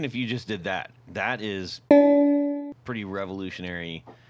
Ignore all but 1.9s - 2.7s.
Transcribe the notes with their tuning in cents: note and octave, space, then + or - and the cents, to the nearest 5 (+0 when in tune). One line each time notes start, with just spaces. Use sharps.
D4 -40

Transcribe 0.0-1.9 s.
if you just did that, that is